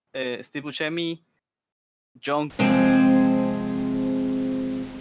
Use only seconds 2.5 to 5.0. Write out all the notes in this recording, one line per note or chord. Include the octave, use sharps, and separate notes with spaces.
C3 F3 G#3 C4 G#4 C5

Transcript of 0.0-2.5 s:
eh, Steve Buscemi, John